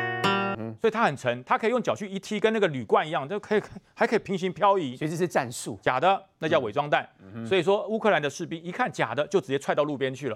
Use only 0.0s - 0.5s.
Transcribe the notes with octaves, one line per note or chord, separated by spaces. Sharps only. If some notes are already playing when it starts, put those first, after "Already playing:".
Already playing: A#2 F#4
G3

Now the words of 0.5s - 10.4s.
所以它很沉，它可以用脚去一踢，跟那个铝罐一样，就可以还可以平行漂移。所以这是战术。假的，那叫伪装弹。所以说乌克兰的士兵一看假的，就直接踹到路边去了。